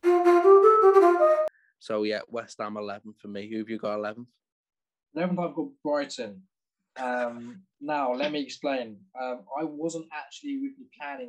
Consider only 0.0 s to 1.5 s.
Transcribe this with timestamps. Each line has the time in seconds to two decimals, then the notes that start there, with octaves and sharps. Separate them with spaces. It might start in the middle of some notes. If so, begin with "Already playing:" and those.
0.04 F4
0.24 F4
0.43 G4
0.62 A4
0.81 G4
0.93 G4
1.00 F4
1.19 D#5